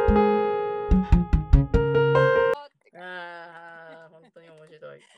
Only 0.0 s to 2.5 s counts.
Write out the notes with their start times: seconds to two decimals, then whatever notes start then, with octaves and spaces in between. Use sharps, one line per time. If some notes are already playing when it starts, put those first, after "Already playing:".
Already playing: G#4 A#4 C5
0.08 G#3
0.16 G#4
0.91 F#3
1.12 F3
1.33 D#3
1.53 C#3
1.74 C#3 A#4
1.95 A#4
2.15 C5
2.36 A#4